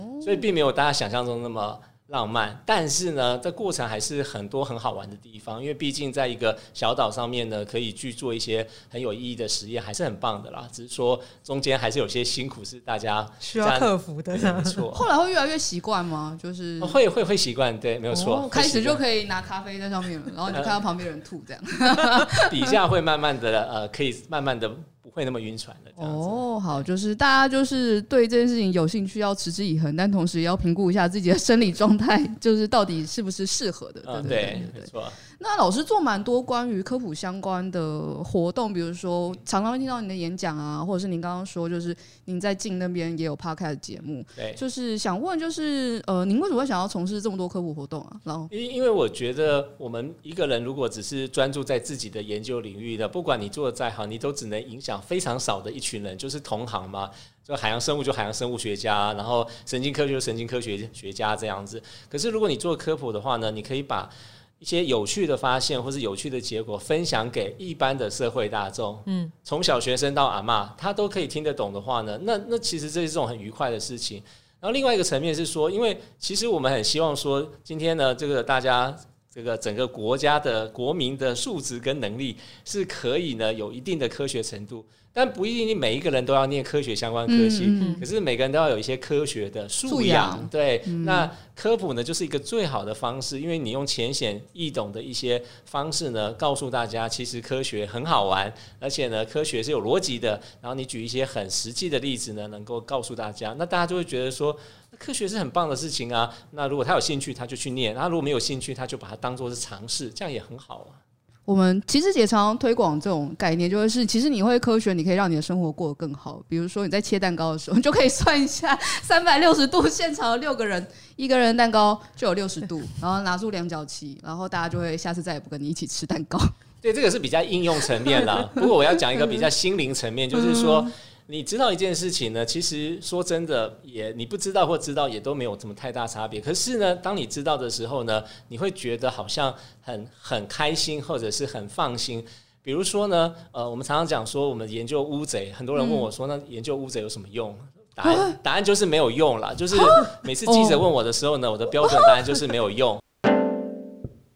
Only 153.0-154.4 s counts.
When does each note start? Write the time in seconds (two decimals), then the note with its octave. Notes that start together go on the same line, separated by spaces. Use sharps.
153.24 G3 A3 B3 C4 D4